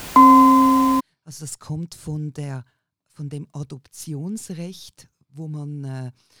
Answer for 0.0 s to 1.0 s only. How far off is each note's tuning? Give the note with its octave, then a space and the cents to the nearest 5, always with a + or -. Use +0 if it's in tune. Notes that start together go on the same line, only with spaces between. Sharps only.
C4 +35 C6 -30